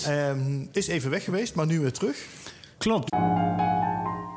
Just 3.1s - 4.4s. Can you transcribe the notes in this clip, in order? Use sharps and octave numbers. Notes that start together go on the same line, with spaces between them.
A#1 G#2 F3 F#5 G#5
F5 G5
F#5 G#5
G5 A5
A#5 C6